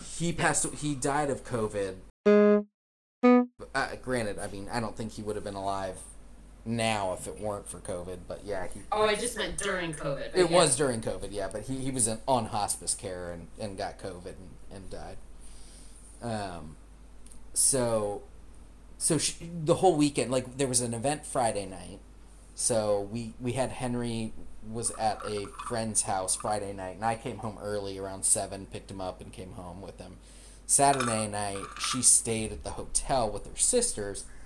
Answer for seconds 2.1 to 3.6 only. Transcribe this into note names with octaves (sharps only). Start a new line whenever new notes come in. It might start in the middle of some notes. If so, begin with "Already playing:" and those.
G#3
B3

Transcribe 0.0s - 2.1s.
He passed. He died of COVID.